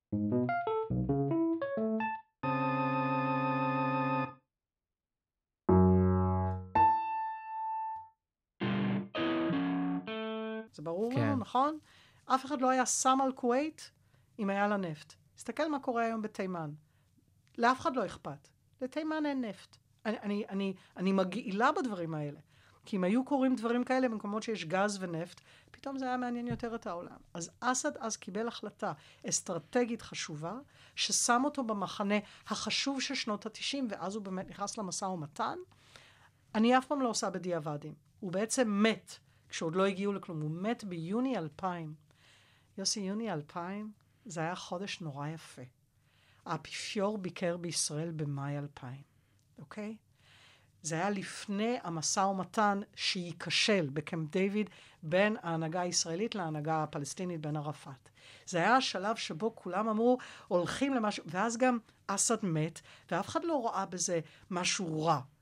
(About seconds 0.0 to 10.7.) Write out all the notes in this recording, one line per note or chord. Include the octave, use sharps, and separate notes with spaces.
G#2
B2
F5
A4
B1
C#3
E4
C#5
A3
A5
C#3 C4 A5 D#6
F#2
A5
B2 D3 G3 F4
B3 E4 B4 C#5 D#5
F3 C#4
A3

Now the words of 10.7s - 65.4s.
זה ברור כן. לנו, נכון? אף אחד לא היה שם על כווית אם היה לה נפט. תסתכל מה קורה היום בתימן. לאף אחד לא אכפת. לתימן אין נפט. אני, אני, אני, אני מגעילה בדברים האלה. כי אם היו קורים דברים כאלה במקומות שיש גז ונפט, פתאום זה היה מעניין יותר את העולם. אז אסד אז קיבל החלטה אסטרטגית חשובה, ששם אותו במחנה החשוב של שנות ה-90, ואז הוא באמת נכנס למשא ומתן. אני אף פעם לא עושה בדיעבדים. הוא בעצם מת, כשעוד לא הגיעו לכלום. הוא מת ביוני 2000. יוסי, יוני 2000 זה היה חודש נורא יפה. האפיפיור ביקר בישראל במאי 2000, אוקיי? זה היה לפני המשא ומתן שייכשל בקמפ דיוויד בין ההנהגה הישראלית להנהגה הפלסטינית, בין ערפאת. זה היה השלב שבו כולם אמרו, הולכים למשהו, ואז גם אסד מת, ואף אחד לא ראה בזה משהו רע.